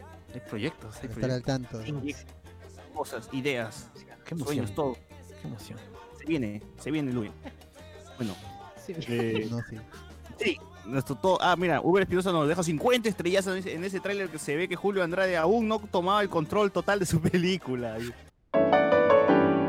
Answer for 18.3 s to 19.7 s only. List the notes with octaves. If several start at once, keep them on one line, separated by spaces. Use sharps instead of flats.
G2 E3 A3 C#4 C#5 E5
D5 F#5
B4 D5
A4 C#5
G2 E3 A3 C#4 G4 B4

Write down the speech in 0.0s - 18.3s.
Hay proyectos, hay estar al tanto. Cosas, ideas, Qué emoción. sueños, todo. Qué emoción. Se viene, se viene, Luis. Bueno, Sí. eh, No, sí. Sí, nuestro todo. Ah, mira, Uber Espinosa nos deja 50 estrellas en ese, en ese tráiler que se ve que Julio Andrade aún no tomaba el control total de su película.